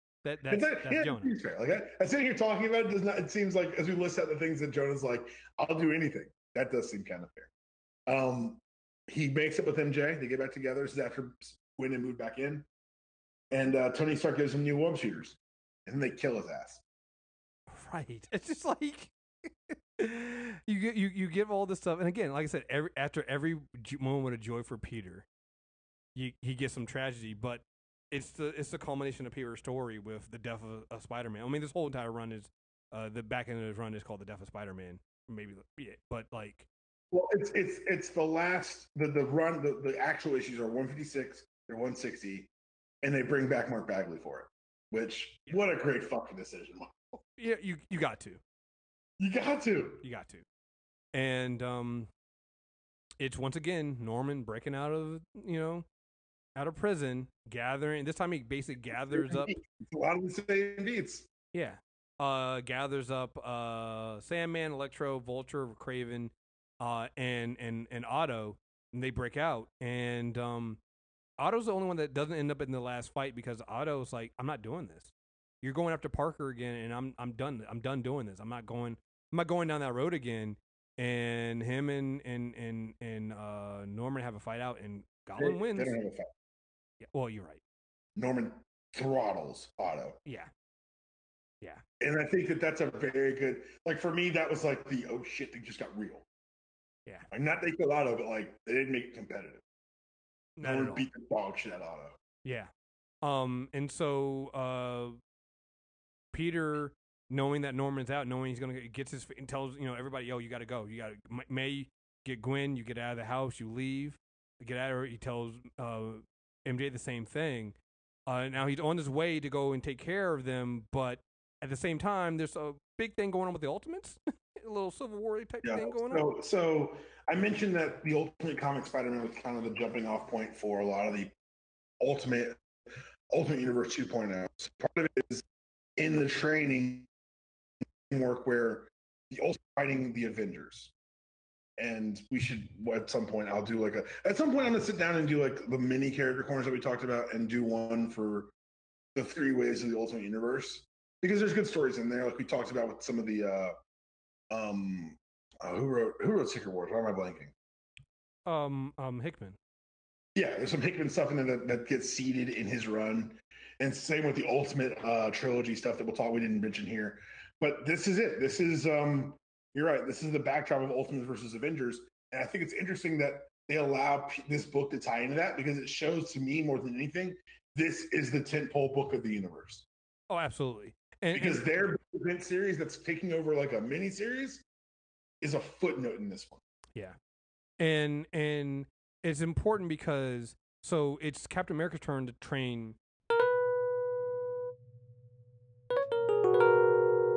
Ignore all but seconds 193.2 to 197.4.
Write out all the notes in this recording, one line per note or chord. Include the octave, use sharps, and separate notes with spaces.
A#4
B4
B4
C#5
A#4
G#4
F#4
B4
A#4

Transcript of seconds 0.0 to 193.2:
that, that's, It's that's yeah, Jonah. it seems fair. Like I, I sitting here talking about it, does not. It seems like as we list out the things that Jonah's like, I'll do anything. That does seem kind of fair. Um, he makes up with MJ. They get back together. This is after Gwen and moved back in, and uh, Tony Stark gives him new web shooters, and then they kill his ass. Right. It's just like you get you you give all this stuff, and again, like I said, every after every moment of joy for Peter, you, he gets some tragedy, but it's the it's the culmination of Peter's story with the death of, of Spider Man. I mean, this whole entire run is uh, the back end of his run is called the death of Spider Man, maybe yeah, but like Well, it's it's it's the last the the run the, the actual issues are 156, they're 160, and they bring back Mark Bagley for it. Which what a great fucking decision. yeah, you you got to. You got to. You got to. And um it's once again Norman breaking out of you know out of prison, gathering this time he basically gathers up a lot of the same beats. yeah. Uh gathers up uh Sandman, Electro, Vulture, Kraven, uh and and and Otto and they break out and um Otto's the only one that doesn't end up in the last fight because Otto's like, I'm not doing this. You're going after Parker again, and I'm I'm done. I'm done doing this. I'm not going. I'm not going down that road again. And him and and and and uh, Norman have a fight out, and Goblin They- wins. They don't have a fight. Yeah, well, you're right. Norman throttles Otto. Yeah, yeah, And I think that that's a very good, like for me, that was like the, oh shit, they just got real. Yeah. Like not they killed Otto, but like they didn't make it competitive. Not at Norman beat the dog shit out of Yeah. Um, and so uh, Peter, knowing that Norman's out, knowing he's gonna get, gets his and tells you know everybody, yo, you got to go. You got to May get Gwen. You get out of the house. You leave. Get out of her. He tells uh, MJ the same thing. Uh, now he's on his way to go and take care of them, but at the same time, there's a big thing going on with the Ultimates. a little Civil War type Yeah. thing going on. So, so I mentioned that the Ultimate Comic Spider-Man was kind of the jumping off point for a lot of the Ultimate Ultimate Universe 2.0. So part of it is in the training work where the Ultimate fighting the Avengers. And we should at some point I'll do like a at some point I'm gonna sit down and do like the mini character corners that we talked about and do one for the three ways of the Ultimate Universe because there's good stories in there like we talked about with some of the uh um uh, who wrote who wrote Secret Wars? Why am I blanking? Um, um, Hickman. Yeah, there's some Hickman stuff in there that, that gets seeded in his run, and same with the Ultimate uh, trilogy stuff that we'll talk. We didn't mention here, but this is it. This is um, you're right. This is the backdrop of Ultimate versus Avengers, and I think it's interesting that they allow p- this book to tie into that because it shows to me more than anything this is the tentpole book of the universe Oh, absolutely. And, because and- their event series that's taking over like a mini series is a footnote in this one. Yeah. And and it's important because so it's Captain America's turn to train